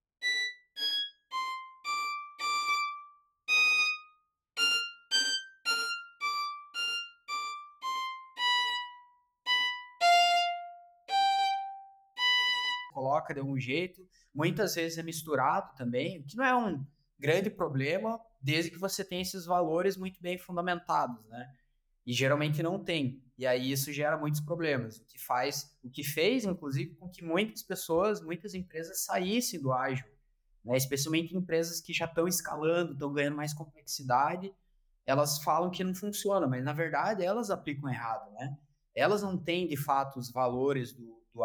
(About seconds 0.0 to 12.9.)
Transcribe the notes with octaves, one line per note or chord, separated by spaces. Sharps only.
B6
G#6
C6
D6
D6
D#6
F6
G6
F6
D6
F6
D6
C6
B5
B5
F5
G5
B5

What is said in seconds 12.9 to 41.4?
Coloca de algum jeito. Muitas vezes é misturado também, que não é um grande problema, desde que você tenha esses valores muito bem fundamentados, né? E geralmente não tem. E aí isso gera muitos problemas, o que faz, o que fez, inclusive, com que muitas pessoas, muitas empresas saíssem do ágil, né? especialmente empresas que já estão escalando, estão ganhando mais complexidade, elas falam que não funciona, mas na verdade elas aplicam errado, né? Elas não têm de fato os valores do, do